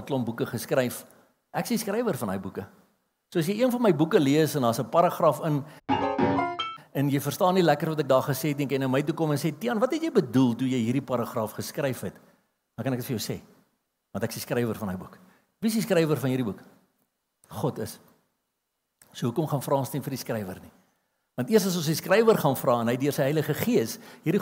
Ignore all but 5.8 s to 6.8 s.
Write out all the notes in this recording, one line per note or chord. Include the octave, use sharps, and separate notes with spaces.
C#2 F#2 G#5 A5 F7
G#4 C5 C#5 G5 A5
F#2 A2 C#3 E3 G3
F4 F5 B5 C6
E6 C#7 E7 G7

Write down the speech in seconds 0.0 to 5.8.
klomp boeke geskryf. Ek is die skrywer van daai boeke. So as jy een van my boeke lees en daar's 'n paragraaf in